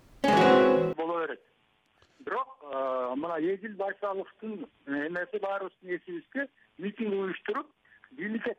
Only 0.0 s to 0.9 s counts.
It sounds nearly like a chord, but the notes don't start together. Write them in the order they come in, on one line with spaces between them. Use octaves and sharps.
C#4 G#3 E3 F#4 C4